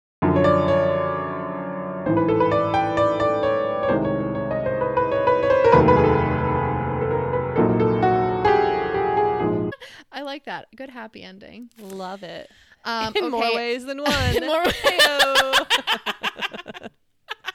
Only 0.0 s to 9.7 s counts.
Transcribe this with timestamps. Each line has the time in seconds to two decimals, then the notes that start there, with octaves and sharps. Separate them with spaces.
0.22 F#2 D3 F3
0.36 C#5
0.44 D5
0.68 C#5
2.06 A1 G#2 E3 C5
2.17 B4
2.28 A4
2.40 B4
2.51 D5
2.74 G5
2.97 D5
3.20 D5
3.43 C#5
3.83 C#5
3.89 C2 C3 D#3 G#3 C5
4.05 C#5
4.20 C#5
4.35 C#5
4.51 D#5
4.66 C5
4.81 B4
4.97 B4
5.12 C#5
5.27 B4
5.43 C#5
5.50 C5
5.64 A#4
5.72 F1 D#2 D#3 F#3 A3 B4
5.88 B4
5.96 G#4
6.04 A4
7.01 A4
7.11 A#4
7.33 B4
7.56 A#1 A#2 F#3 A#3 D#4 A4
7.80 A4
8.03 F#4
8.45 G#4
8.48 G4
8.94 G4
9.17 G#4
9.40 A#1 G#2 F3 G#3 G#4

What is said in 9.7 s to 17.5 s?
I like that. Good happy ending. Love it. Um, In more ways than one. In more Heyo.